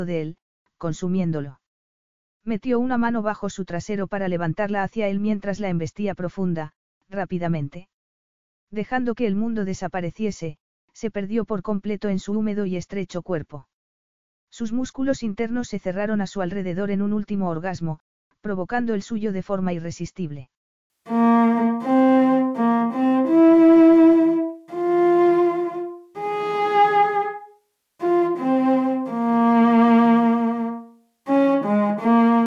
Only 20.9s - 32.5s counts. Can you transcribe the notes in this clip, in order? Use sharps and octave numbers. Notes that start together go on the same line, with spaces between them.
A#3
C4
A#3
C4
E4
F4
G#4
F4
C4
A#3
C#4
G#3
A#3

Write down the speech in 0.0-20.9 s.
de él, consumiéndolo. Metió una mano bajo su trasero para levantarla hacia él mientras la embestía profunda, rápidamente. Dejando que el mundo desapareciese, se perdió por completo en su húmedo y estrecho cuerpo. Sus músculos internos se cerraron a su alrededor en un último orgasmo, provocando el suyo de forma irresistible.